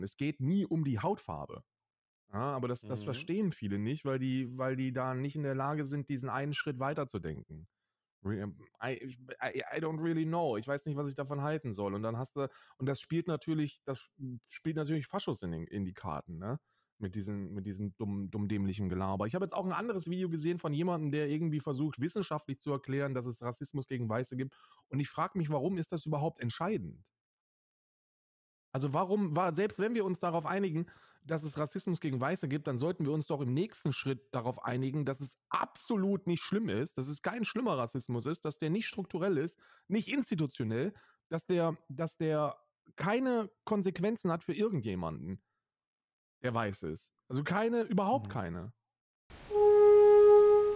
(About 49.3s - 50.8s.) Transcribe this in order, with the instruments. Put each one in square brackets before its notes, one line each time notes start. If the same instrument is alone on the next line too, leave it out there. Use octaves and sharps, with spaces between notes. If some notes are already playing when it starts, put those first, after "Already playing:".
[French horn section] G#4